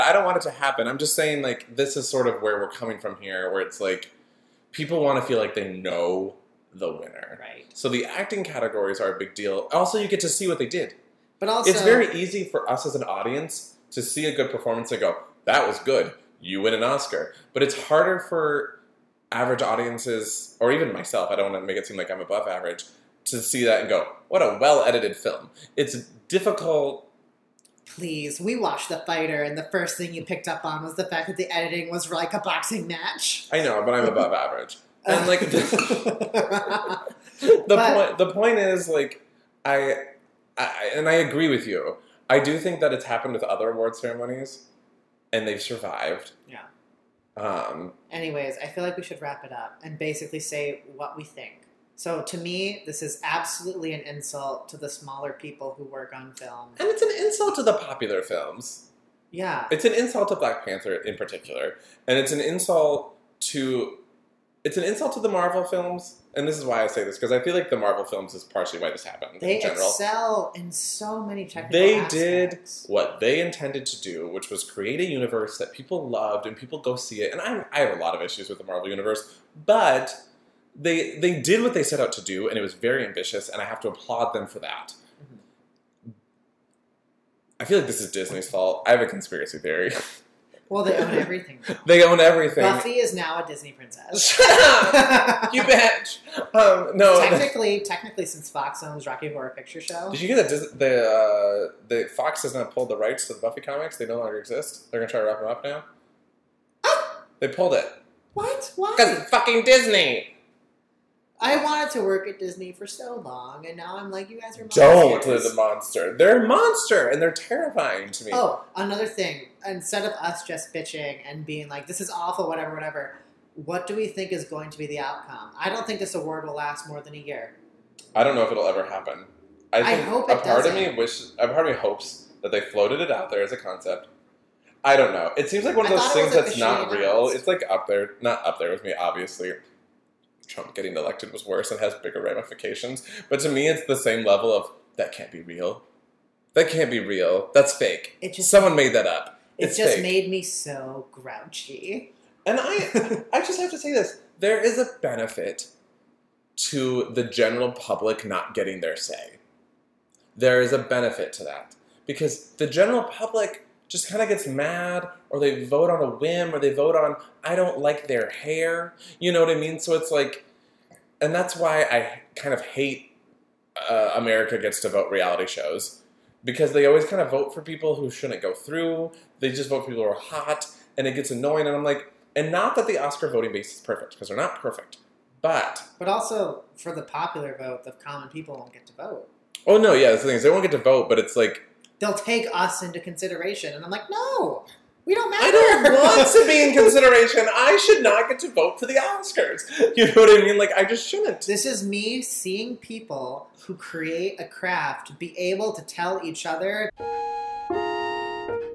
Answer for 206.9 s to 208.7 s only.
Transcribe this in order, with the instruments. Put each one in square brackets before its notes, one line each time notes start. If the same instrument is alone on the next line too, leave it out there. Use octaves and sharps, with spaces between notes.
[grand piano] A#4 [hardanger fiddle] G#5
[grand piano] F4
[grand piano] G#4 [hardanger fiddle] A#5
[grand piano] A#4